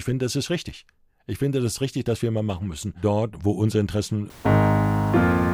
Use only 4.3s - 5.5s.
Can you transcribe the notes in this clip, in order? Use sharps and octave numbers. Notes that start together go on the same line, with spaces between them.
G#1 G#2 D#3
F2 F3 A#3 F4